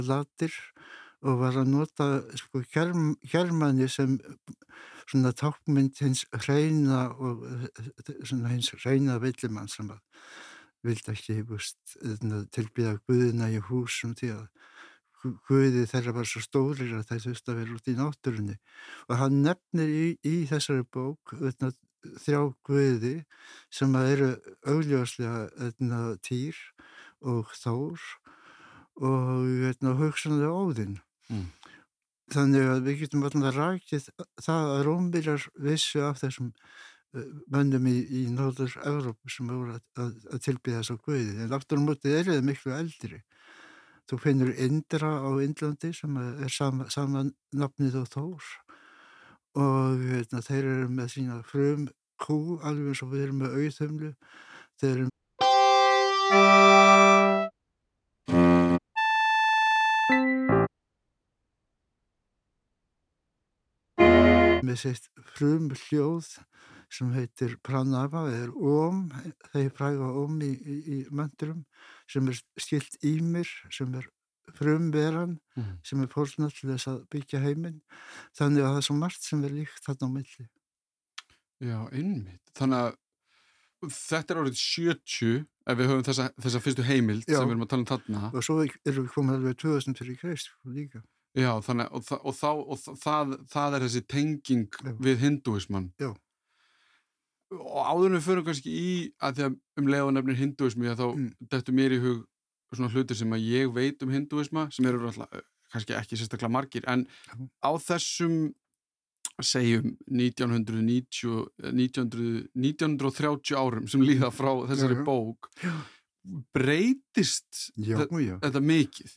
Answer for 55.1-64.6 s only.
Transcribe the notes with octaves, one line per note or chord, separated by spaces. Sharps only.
G4 C5
G3 E5 D6
F2
A5
C4 B6
A1 G4
E2 G#3 F4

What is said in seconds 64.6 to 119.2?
með sitt frum hljóð sem heitir Pranava eða Om, þeir fræða Om í, í, í möndurum sem er skilt Ímir sem er frumveran mm. sem er fórnað til þess að byggja heiminn þannig að það er svo margt sem er líkt þarna á milli Já, einmitt. Þannig að þetta er árið 70 ef við höfum þessa, þessa fyrstu heimild Já. sem við erum að tala um þarna og svo erum við komið alveg 2000 fyrir kreist líka Já, þannig og, og, þá, og það, það er þessi tenging Já. við hinduismann Já og áður við fyrir kannski í að því að um leiðanefnir hinduismi að þá mm. dættu mér í hug svona hlutir sem að ég veit um hinduisma sem eru alltaf eh, kannski ekki sérstaklega margir en á þessum segjum 1990, 1900, 1930 árum sem líða frá þessari já, já. bók breytist já, þetta mikið?